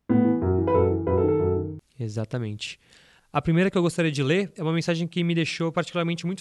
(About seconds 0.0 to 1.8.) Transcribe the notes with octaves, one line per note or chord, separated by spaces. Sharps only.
A2 B3
E3
F#2
E3
B4
F#2 A4
E3
F#2 B4
A4
D#3
A4
F#2
D#3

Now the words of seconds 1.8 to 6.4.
Exatamente. A primeira que eu gostaria de ler é uma mensagem que me deixou particularmente muito